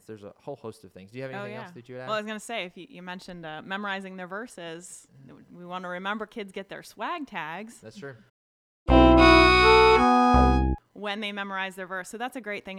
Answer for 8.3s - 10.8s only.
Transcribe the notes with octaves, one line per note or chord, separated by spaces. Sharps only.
B1 C4 E4
F#4 D#6
A4
B3 G#5
C2